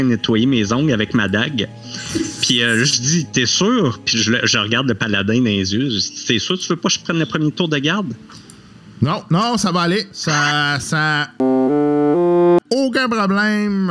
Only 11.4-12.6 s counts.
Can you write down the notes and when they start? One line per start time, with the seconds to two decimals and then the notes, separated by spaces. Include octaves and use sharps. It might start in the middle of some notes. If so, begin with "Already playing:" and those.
Already playing: C3
11.69 D3
12.15 F3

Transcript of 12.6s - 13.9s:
aucun problème.